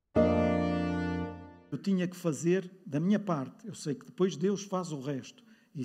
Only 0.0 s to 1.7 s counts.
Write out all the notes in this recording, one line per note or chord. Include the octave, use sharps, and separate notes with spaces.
F2 A#3 D4 D#5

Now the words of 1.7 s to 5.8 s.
eu tinha que fazer da minha parte. Eu sei que depois Deus faz o resto. E